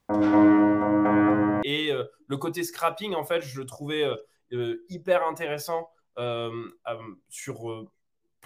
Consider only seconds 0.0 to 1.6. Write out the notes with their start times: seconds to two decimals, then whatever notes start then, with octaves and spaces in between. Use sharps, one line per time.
0.09 G#2
0.33 G#2
0.58 G#2
0.81 G#2
1.05 G#2
1.28 G#2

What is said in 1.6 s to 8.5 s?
Et le côté scrapping, en fait, je le trouvais hyper intéressant sur